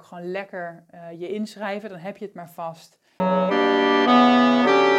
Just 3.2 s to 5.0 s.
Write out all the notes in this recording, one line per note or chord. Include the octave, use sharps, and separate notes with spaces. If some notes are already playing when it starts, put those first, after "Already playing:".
Already playing: E2 C#3 F#3
B2 G3 A#3 D4 G4
C#3 E3 B3
D3 F#3 C#4 G4